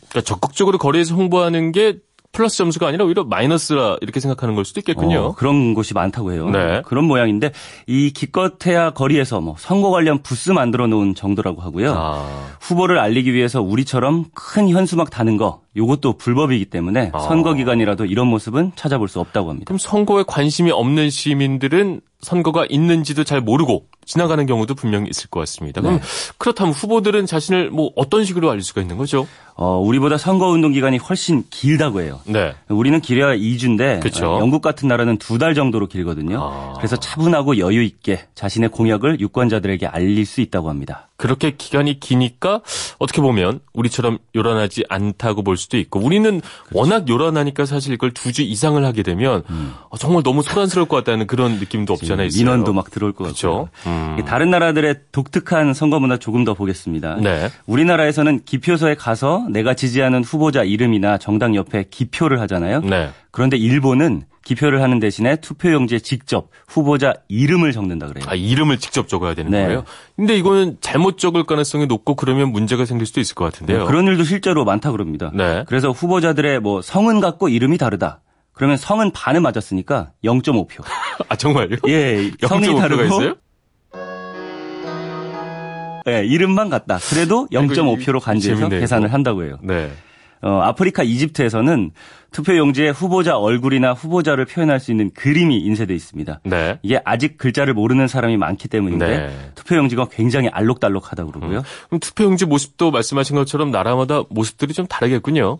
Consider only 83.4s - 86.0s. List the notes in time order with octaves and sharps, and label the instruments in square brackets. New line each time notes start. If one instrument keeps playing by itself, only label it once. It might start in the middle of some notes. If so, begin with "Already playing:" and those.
[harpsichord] F#2 [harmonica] C#5
[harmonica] D#3 F#3
[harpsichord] E3 D#4
[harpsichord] E3 [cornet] G#5